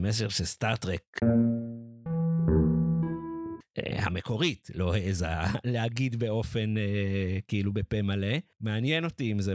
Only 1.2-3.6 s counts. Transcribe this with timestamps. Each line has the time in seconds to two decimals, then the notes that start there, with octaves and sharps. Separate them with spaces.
1.22 A#2
2.06 E3
2.48 D#2
3.03 E4